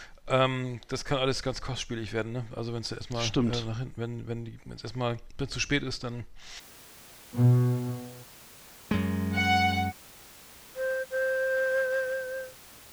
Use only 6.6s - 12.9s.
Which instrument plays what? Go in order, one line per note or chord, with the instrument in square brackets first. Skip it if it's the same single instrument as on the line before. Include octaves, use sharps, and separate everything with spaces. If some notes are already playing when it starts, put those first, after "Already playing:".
[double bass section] B2
[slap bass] F#2 G#3
[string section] F#5
[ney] C5
C5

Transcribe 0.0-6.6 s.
ähm, das kann alles ganz kostspielig werden. Ne? Also wenn es erstmal äh, wenn wenn es erstmal wenn zu spät ist, dann